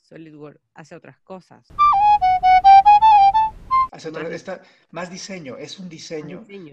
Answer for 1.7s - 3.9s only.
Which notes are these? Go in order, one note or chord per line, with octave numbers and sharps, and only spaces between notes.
D6
G5
G#5
F#5
F#5
G5
G#5
A5
G#5
G5
A5
C6